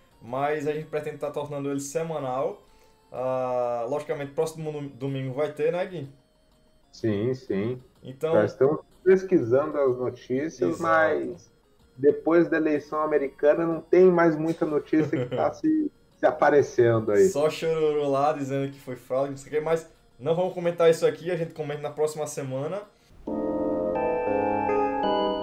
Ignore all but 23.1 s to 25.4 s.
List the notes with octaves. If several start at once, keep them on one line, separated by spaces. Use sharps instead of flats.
F2 A3 D4 D#4 D#5
E3 A4 G5 A5
G#2 C#4
G#4
G3 D#4 B4 F#6